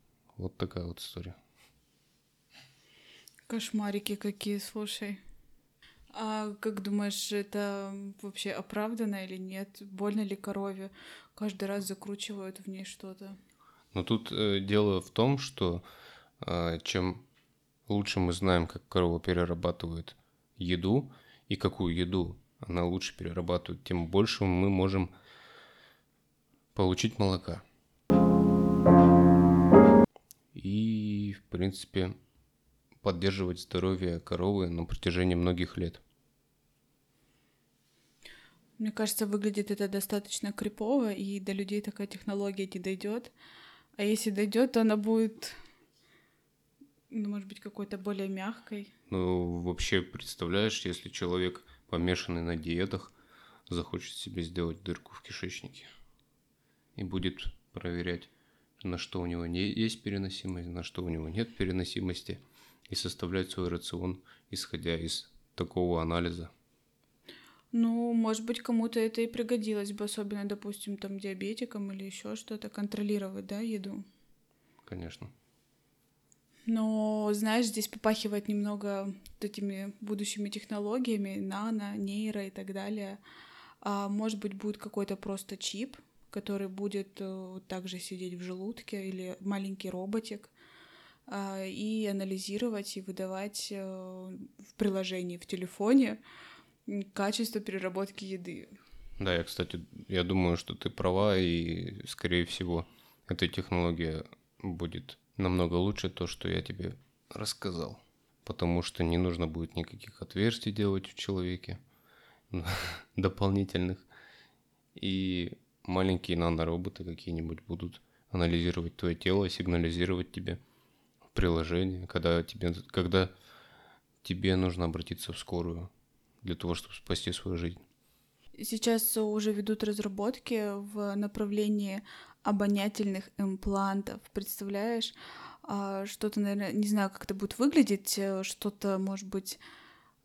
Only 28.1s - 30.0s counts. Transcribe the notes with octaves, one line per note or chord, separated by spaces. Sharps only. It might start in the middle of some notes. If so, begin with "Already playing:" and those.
Already playing: F2 C#3 F3 G#3 C4
F2 C#3 F3
G#2 G3 A#3 C#4 G#4